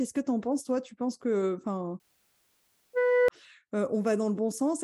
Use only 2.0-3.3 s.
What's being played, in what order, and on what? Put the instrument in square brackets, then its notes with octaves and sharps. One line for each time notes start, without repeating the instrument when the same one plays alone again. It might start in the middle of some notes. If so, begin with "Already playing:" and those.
[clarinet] B4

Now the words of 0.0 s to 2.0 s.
Qu'est-ce que tu en penses, toi? Tu penses que,